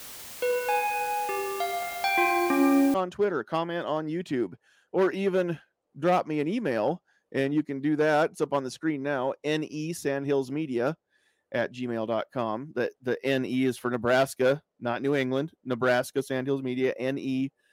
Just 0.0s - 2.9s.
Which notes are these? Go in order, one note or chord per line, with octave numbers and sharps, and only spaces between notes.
B4
G#5
G4
F5
F5
G5
F4
C#4